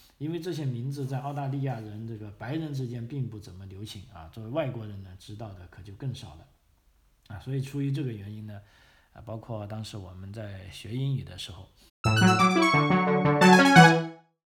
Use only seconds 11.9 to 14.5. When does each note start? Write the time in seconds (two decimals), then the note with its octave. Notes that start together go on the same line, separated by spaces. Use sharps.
12.04 A2 E6
12.16 F#3 F#6
12.27 E6
12.39 F#3 D6
12.50 D6
12.56 E4
12.62 C#6
12.73 D3
12.90 F#3
13.07 D3
13.25 D3
13.41 F#3 A5
13.52 G#5
13.59 C#4
13.65 G#5
13.75 E3 F#5
13.84 G#5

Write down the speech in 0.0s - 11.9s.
因为这些名字在澳大利亚人这个白人之间并不怎么流行啊，作为外国人呢知道的可就更少了啊，所以出于这个原因呢，啊包括当时我们在学英语的时候